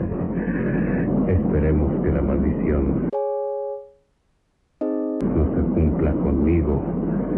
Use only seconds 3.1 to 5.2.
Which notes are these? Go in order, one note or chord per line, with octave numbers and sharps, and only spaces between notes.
G#4 C#5 G#5
C4 D#4 G#4 C5 D#5